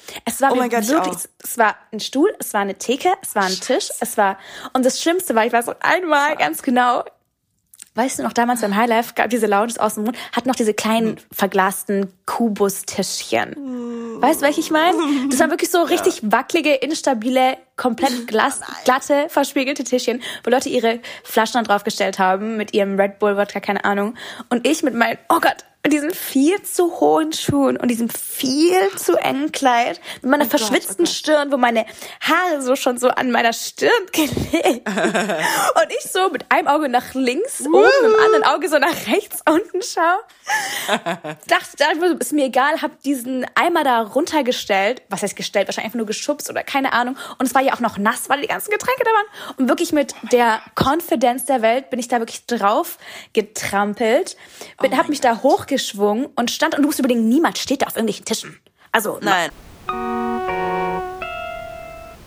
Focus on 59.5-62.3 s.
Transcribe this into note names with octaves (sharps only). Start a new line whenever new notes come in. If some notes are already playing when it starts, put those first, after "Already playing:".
A#3 F#4 D#6
F3 A#4 C#5
E5 F5